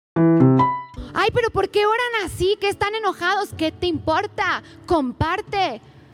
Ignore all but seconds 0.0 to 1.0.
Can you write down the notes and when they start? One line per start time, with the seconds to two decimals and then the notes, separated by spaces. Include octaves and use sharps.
0.16 E3
0.40 C3
0.59 B5